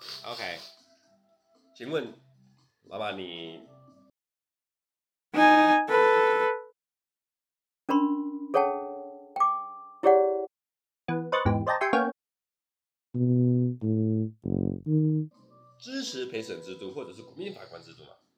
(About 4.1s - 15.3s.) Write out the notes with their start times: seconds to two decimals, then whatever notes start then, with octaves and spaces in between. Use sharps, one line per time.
5.34 D#4 G#5
5.89 A4 B4
7.89 C#4 D4 A#4 B5 C6
8.54 G#4 A4 C#5 F#5 G5 A5
9.36 G5 D6
10.03 E4 G4 G#4 C#5 D5 F#5
11.08 E3 B3
11.32 B4 C5 D#5 C#6 F#6 A6
11.45 E2 G#2 E3 G4
11.67 C5 D5 D#5 G5 A5 A#5
11.81 G4 E5 G5 G#5 C6 C#6
11.93 A#3 B3 C#4 C#5 F5 G5
13.15 B2
13.83 A2
14.44 F#1
14.87 D#3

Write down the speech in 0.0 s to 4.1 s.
OK，请问老板，你